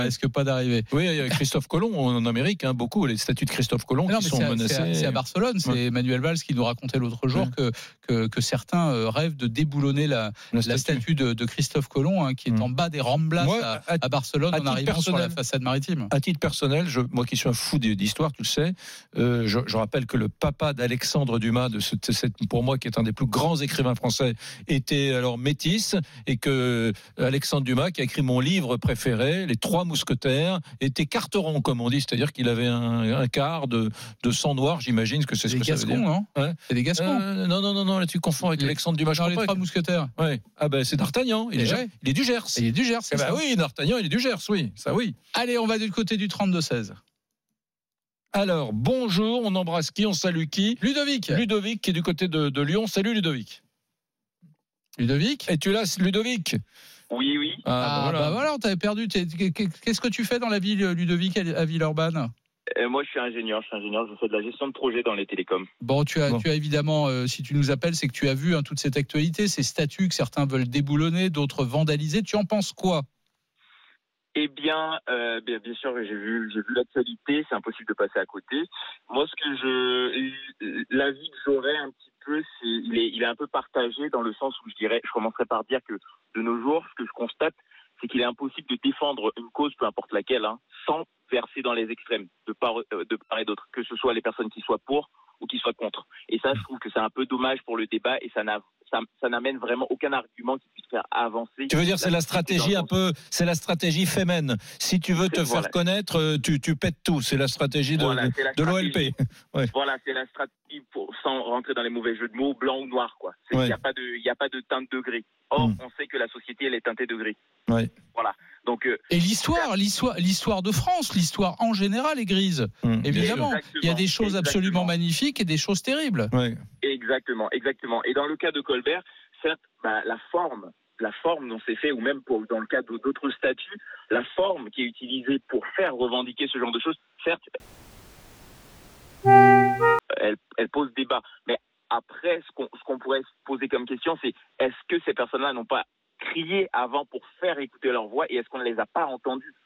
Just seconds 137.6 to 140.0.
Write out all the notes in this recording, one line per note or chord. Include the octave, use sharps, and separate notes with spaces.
B2 G4
A#4 D#6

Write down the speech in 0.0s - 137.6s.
risque pas d'arriver. Oui, il y a Christophe Colomb en Amérique, hein, beaucoup, les statues de Christophe Colomb non, qui sont menacées. C'est à, à, Barcelone, c'est ouais. Emmanuel Valls qui nous racontait l'autre jour ouais. que, que, que, certains euh, rêvent de déboulonner la, la, statue. la statue, de, de Christophe Colomb, hein, qui est mmh. en bas des Ramblas moi, à, à, Barcelone, en arrivant sur la façade maritime. À titre personnel, je, moi qui suis un fou d'histoire, tu le sais, euh, je, je, rappelle que le papa d'Alexandre Dumas, de ce, cette, pour moi qui est un des plus grands écrivains français, était alors métis, et que Alexandre Dumas, qui a écrit mon livre préféré, Les Trois Mousquetaires, était carteron, comme on dit, c'est-à-dire qu'il avait un, un quart de, de sang noir, j'imagine que c'est ce que Gascons, ça veut dire. Non ouais. C'est des Gascons. Euh, non, non, non, non, là tu confonds avec Alexandre Dumas. Dans les trois mousquetaires. Ouais. Ah ben c'est d'Artagnan. Il, est, il est du Gers. Il est du Gers. Eh ben oui, d'Artagnan, il est du Gers, oui, ça oui. Allez, on va du côté du 32-16. Alors, bonjour, on embrasse qui, on salue qui? Ludovic. Ludovic qui est du côté de, de Lyon. Salut Ludovic. Ludovic? Et tu là, Ludovic? Oui, oui. Ah, ah bah voilà, bah voilà on t'avait perdu. Qu'est-ce que tu fais dans la ville, Ludovic, à Villeurbanne? Euh, moi, je suis ingénieur. Je suis ingénieur. Je fais de la gestion de projet dans les télécoms. Bon, tu as, bon. tu as évidemment, euh, si tu nous appelles, c'est que tu as vu hein, toute cette actualité, ces statuts que certains veulent déboulonner, d'autres vandaliser. Tu en penses quoi? Eh bien, euh, bien, bien sûr, j'ai vu, j'ai vu l'actualité. C'est impossible de passer à côté. Moi, ce que je, l'avis que j'aurais un petit peu, c'est, il est, il est un peu partagé dans le sens où je dirais, je commencerai par dire que de nos jours, ce que je constate, c'est qu'il est impossible de défendre une cause, peu importe laquelle, hein, sans verser dans les extrêmes de part, de part et d'autre, que ce soit les personnes qui soient pour ou qui soient contre. Et ça, je trouve que c'est un peu dommage pour le débat et ça n'a ça, ça n'amène vraiment aucun argument qui puisse faire avancer. Tu veux dire, c'est la stratégie un peu, c'est la stratégie fémène. Si tu veux te Voilà. faire connaître, euh, tu, tu pètes tout. C'est la stratégie de, Voilà, l'OLP. Ouais. Voilà, c'est la stratégie pour, sans rentrer dans les mauvais jeux de mots, blanc ou noir, quoi. Il Ouais. n'y a pas de, il a pas de teinte de gris. Or, Mm. on sait que la société, elle est teintée de gris. Ouais. Voilà. Donc, euh, Et l'histoire, l'histoire, l'histoire de France, l'histoire en général est grise. Bien Évidemment, il y a des choses absolument magnifiques et des choses terribles. Ouais. Exactement, exactement. Et dans le cas de Colbert, certes, bah, la forme, la forme dont c'est fait, ou même pour, dans le cas d'autres statuts, la forme qui est utilisée pour faire revendiquer ce genre de choses, certes,